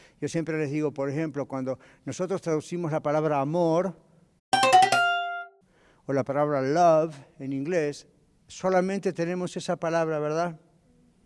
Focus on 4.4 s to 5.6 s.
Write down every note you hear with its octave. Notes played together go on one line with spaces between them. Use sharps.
G5
C5
F#4
G4
F5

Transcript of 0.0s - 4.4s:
Yo siempre les digo, por ejemplo, cuando nosotros traducimos la palabra amor